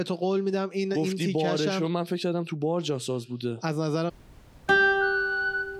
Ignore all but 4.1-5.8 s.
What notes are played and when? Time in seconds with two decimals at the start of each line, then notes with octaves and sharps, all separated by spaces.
4.69 G4 G6
5.01 F#6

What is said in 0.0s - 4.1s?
تو قول میدم این این گفتی بارشو تیکشم من فکر کردم تو بار جاساز بوده از نظر